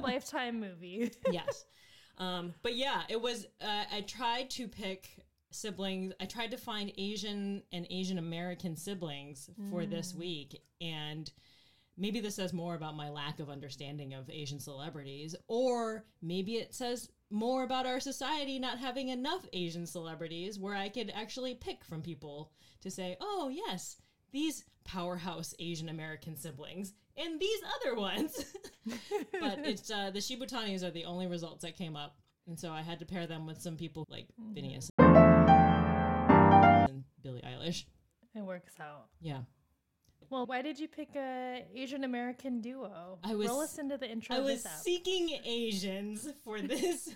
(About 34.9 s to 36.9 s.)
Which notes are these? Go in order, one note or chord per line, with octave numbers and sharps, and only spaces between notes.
E2 D3 F3 A3 C5
E5
G5
G2 E3 G3 A#3 A5
G5
F5